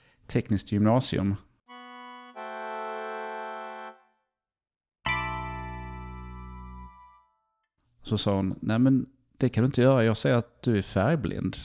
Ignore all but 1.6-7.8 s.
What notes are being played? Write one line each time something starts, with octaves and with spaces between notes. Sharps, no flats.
B3 B5 C#6
A3 F#4 A4 C5 E5 G5
B1 E5 A5 B5 C6 D6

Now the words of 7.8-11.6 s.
Så sa hon, nej men det kan du inte göra. Jag ser att du är färgblind.